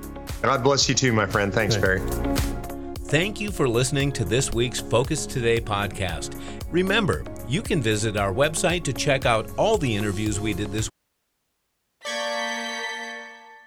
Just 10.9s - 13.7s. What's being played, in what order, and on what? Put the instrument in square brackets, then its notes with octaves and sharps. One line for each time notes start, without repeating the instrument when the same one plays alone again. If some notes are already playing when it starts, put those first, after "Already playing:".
[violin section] A#3 G6 B6 [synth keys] D5 C#6 G#6 [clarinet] A5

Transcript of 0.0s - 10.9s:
God bless you too, my friend. Thanks, Perry. Thank you for listening to this week's Focus Today podcast. Remember, you can visit our website to check out all the interviews we did this